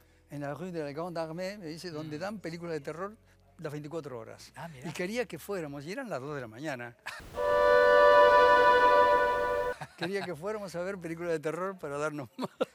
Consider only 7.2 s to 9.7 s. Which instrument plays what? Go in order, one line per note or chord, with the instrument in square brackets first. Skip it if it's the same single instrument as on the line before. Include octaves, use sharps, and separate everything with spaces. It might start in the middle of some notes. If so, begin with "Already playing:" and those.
[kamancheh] B4 D5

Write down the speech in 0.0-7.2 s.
en la rue de la Grande Armée, me dice, donde dan películas de terror las 24 horas. Mm. Ah, y quería que fuéramos, y eran las 2 de la mañana,